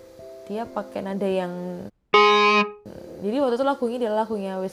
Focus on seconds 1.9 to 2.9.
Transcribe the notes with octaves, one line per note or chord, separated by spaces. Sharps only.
G#3 G#4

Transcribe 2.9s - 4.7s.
jadi waktu itu lagunya dia lagunya